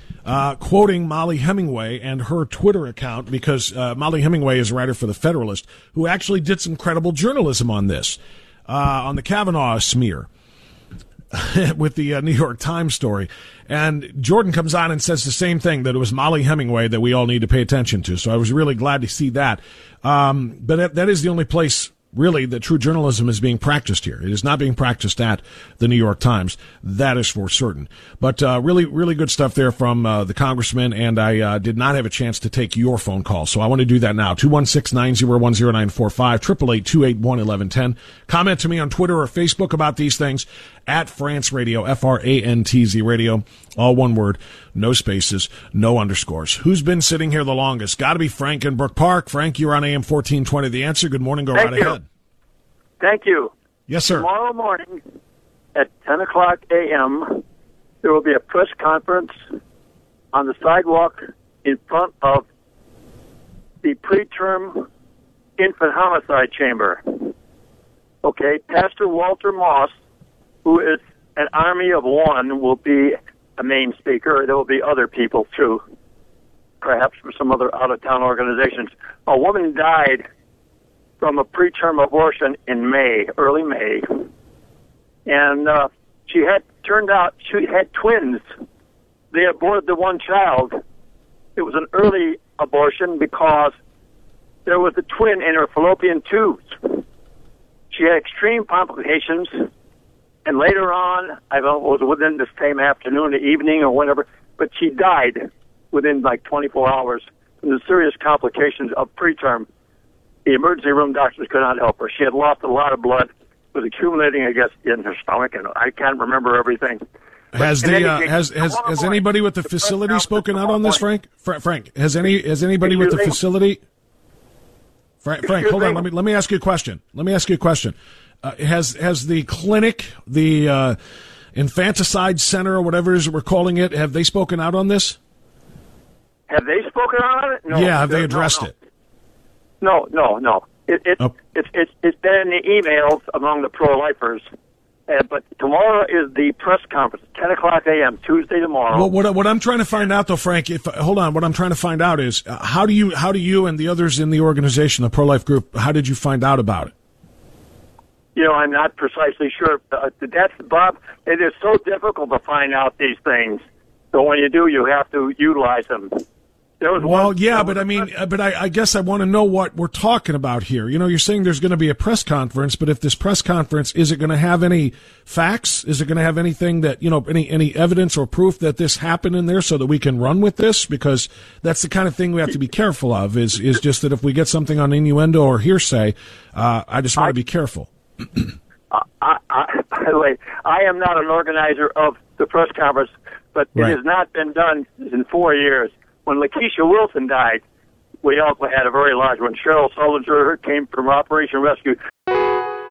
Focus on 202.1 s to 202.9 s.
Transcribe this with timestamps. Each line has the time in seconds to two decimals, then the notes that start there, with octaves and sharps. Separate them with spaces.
202.27 F#4
202.31 B4
202.35 G#4